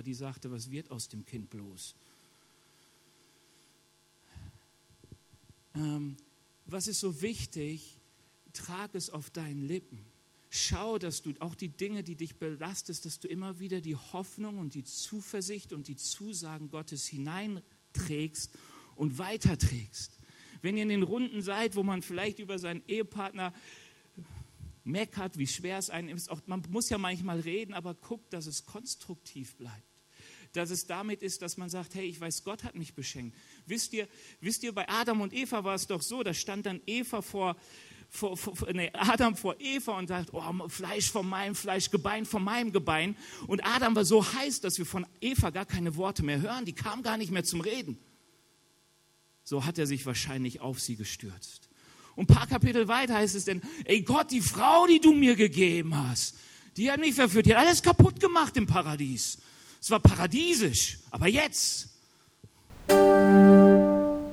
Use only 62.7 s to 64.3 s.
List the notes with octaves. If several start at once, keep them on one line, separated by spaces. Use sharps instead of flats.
G3 D4 G4